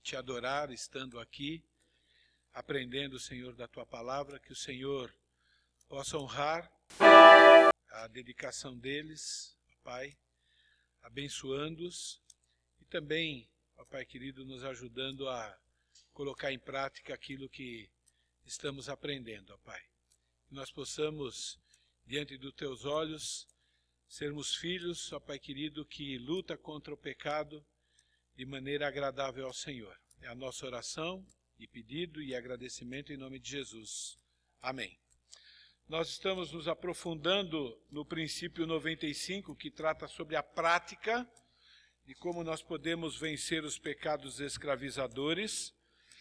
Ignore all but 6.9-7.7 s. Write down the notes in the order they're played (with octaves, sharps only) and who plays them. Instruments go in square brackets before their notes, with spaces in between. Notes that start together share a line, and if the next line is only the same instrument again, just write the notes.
[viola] E4 B4 [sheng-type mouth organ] G4 G#5 [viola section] D5 [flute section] E5